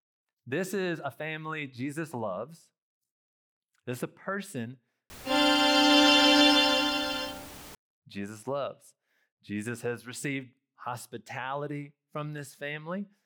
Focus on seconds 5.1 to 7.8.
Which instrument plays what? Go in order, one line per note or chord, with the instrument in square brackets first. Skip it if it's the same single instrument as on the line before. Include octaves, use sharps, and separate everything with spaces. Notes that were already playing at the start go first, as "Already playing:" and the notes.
[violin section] C4 D4 F6 G6 A6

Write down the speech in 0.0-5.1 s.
This is a family Jesus loves. This is a person